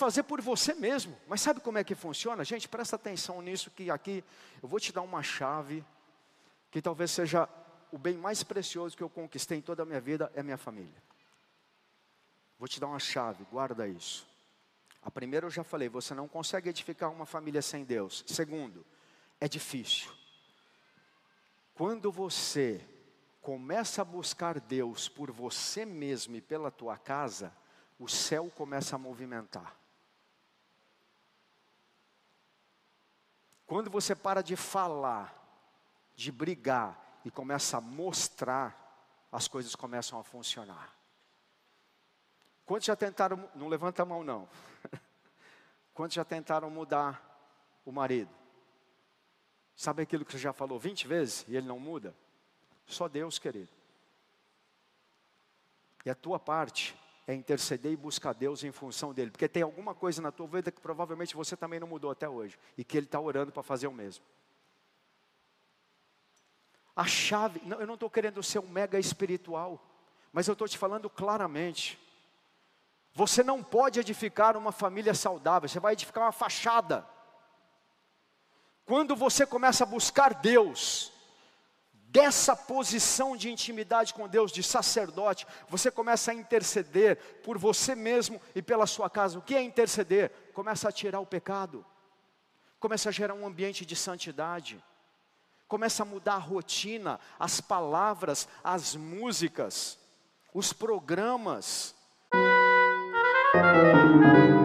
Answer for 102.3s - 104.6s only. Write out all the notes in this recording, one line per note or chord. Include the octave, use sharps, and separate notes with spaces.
F#3 B4
A#4
B4
C5
C#5
F3 D#5
F5
E3 E5
D#5
D3 A#4
D#3
D3
C#3 G#4
G3 B4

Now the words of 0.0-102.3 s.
fazer por você mesmo. Mas sabe como é que funciona? Gente, presta atenção nisso que aqui eu vou te dar uma chave que talvez seja o bem mais precioso que eu conquistei em toda a minha vida é minha família. Vou te dar uma chave, guarda isso. A primeira eu já falei, você não consegue edificar uma família sem Deus. Segundo, é difícil. Quando você começa a buscar Deus por você mesmo e pela tua casa, o céu começa a movimentar. Quando você para de falar, de brigar e começa a mostrar, as coisas começam a funcionar. Quantos já tentaram, não levanta a mão não. Quantos já tentaram mudar o marido? Sabe aquilo que você já falou 20 vezes e ele não muda? Só Deus, querido. E a tua parte é interceder e buscar Deus em função dele, porque tem alguma coisa na tua vida que provavelmente você também não mudou até hoje e que ele está orando para fazer o mesmo. A chave, não, eu não estou querendo ser um mega espiritual, mas eu estou te falando claramente. Você não pode edificar uma família saudável, você vai edificar uma fachada. Quando você começa a buscar Deus, dessa posição de intimidade com Deus, de sacerdote, você começa a interceder por você mesmo e pela sua casa. O que é interceder? Começa a tirar o pecado, começa a gerar um ambiente de santidade, começa a mudar a rotina, as palavras, as músicas, os programas.